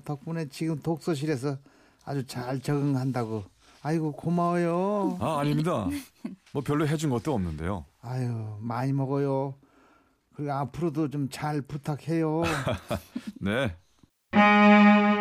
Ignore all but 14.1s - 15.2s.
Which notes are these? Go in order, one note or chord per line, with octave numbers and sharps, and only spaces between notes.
G#3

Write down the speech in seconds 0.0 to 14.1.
덕분에 지금 독서실에서 아주 잘 적응한다고. 아이고 고마워요. 아, 아닙니다. 뭐 별로 해준 것도 없는데요. 아유 많이 먹어요. 그리고 앞으로도 좀잘 부탁해요. 네.